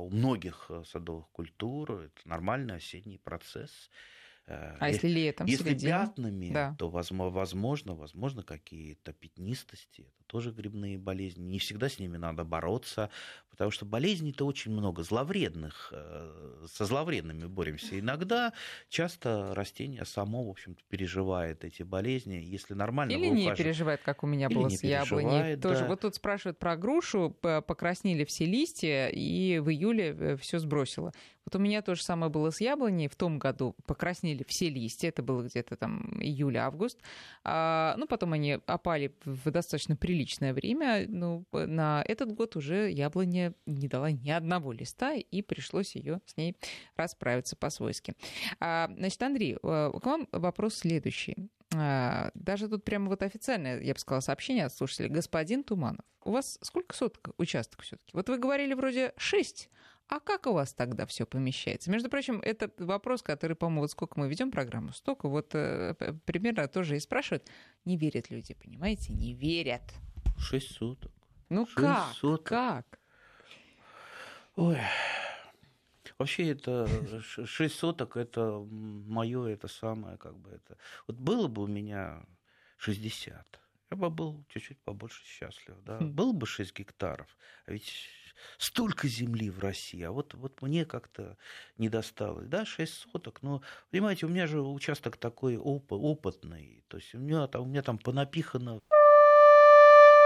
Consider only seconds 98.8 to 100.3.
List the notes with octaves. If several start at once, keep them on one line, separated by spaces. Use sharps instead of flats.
D5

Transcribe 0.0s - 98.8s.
у многих э, садовых культур это нормальный осенний процесс. А если летом? Если пятнами, да. то возможно, возможно какие-то пятнистости. Это тоже грибные болезни. Не всегда с ними надо бороться, потому что болезней-то очень много, зловредных. Э, со зловредными боремся. Иногда часто растение само, в общем-то, переживает эти болезни. Если нормально Или не переживает, как у меня Или было с яблоней. Да. Тоже. Вот тут спрашивают про грушу. Покраснели все листья, и в июле э, все сбросило. Вот у меня то же самое было с яблоней. В том году покраснели все листья. Это было где-то там июль-август. А, ну, потом они опали в достаточно приличное время. Ну, на этот год уже яблоня не дала ни одного листа, и пришлось ее с ней расправиться по-свойски. А, значит, Андрей, э, к вам вопрос следующий. А, даже тут прямо вот официальное, я бы сказала, сообщение от слушателя. Господин Туманов, у вас сколько соток участков все-таки? Вот вы говорили вроде шесть, а как у вас тогда все помещается? Между прочим, это вопрос, который, по-моему, вот сколько мы ведем программу, столько вот э, примерно тоже и спрашивают. Не верят люди, понимаете? Не верят. Шесть суток. Ну Шесть как? Суток. Как? Ой. Вообще это шесть соток, это мое, это самое, как бы это. Вот было бы у меня 60, я бы был чуть-чуть побольше счастлив. Да? Хм. Было бы 6 гектаров, а ведь столько земли в России, а вот, вот мне как-то не досталось. Да, 6 соток, но, понимаете, у меня же участок такой оп- опытный, то есть у меня, там, у меня там понапихано